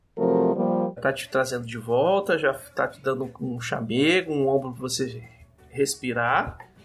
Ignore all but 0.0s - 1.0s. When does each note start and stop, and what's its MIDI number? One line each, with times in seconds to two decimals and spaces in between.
0.18 0.53 48
0.18 0.53 53
0.18 0.53 54
0.18 0.53 57
0.18 0.53 60
0.18 0.53 70
0.55 0.86 53
0.55 0.86 55
0.55 0.86 58